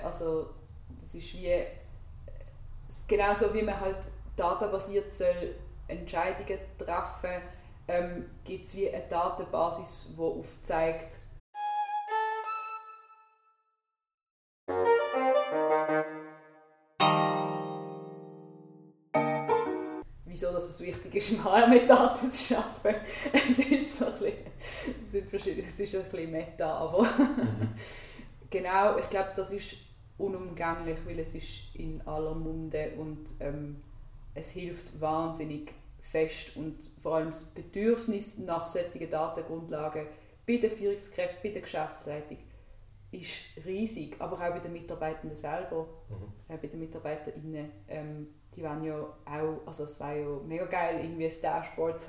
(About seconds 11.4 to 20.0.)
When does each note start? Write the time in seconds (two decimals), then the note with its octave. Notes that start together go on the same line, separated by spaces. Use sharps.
11.56 G#5
12.09 A4
12.46 E6
14.68 F#2
14.85 A#4
14.99 D5
15.14 C4
15.34 D5
15.52 D#3
15.69 D#3
15.87 D#3
17.00 D#3 F3 G3 D#5 A#5
19.14 D3 A#3 D#5 G5 A5 C#7
19.48 A4 A#4 A5 C6
19.66 D#4 F#4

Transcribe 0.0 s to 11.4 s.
Also das ist wie genauso wie man halt datenbasiert soll Entscheidungen treffen, ähm, gibt es wie eine Datenbasis, die aufzeigt,